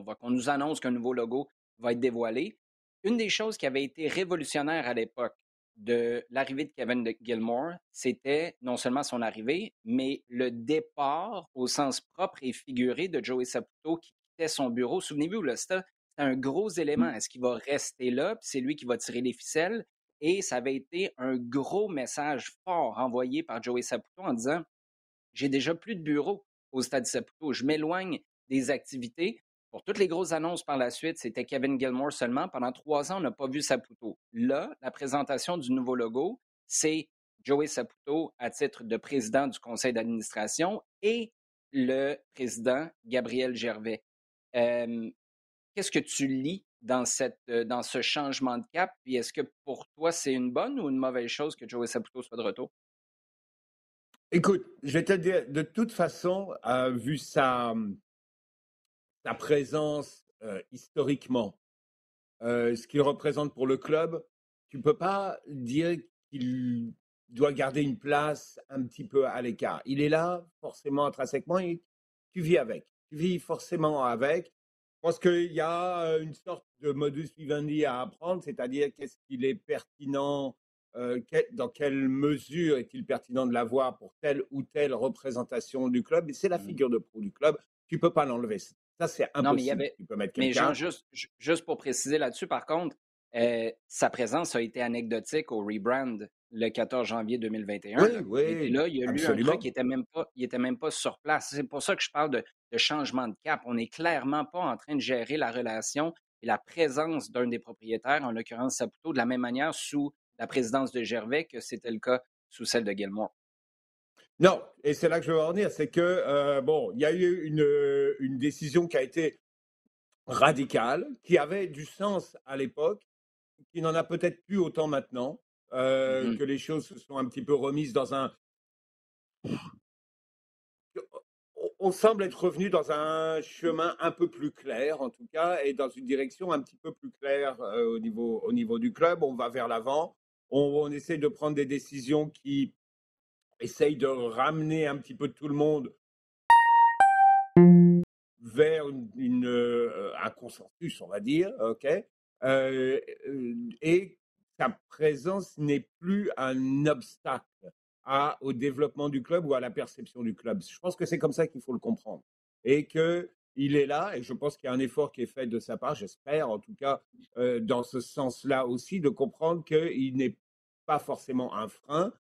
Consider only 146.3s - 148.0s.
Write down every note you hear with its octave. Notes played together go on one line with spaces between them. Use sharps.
A#5
G5
F3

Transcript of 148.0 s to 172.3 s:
vers euh, un consensus, on va dire, ok, euh, et sa présence n'est plus un obstacle au développement du club ou à la perception du club. Je pense que c'est comme ça qu'il faut le comprendre et que il est là et je pense qu'il y a un effort qui est fait de sa part, j'espère en tout cas euh, dans ce sens-là aussi, de comprendre qu'il n'est pas forcément un frein,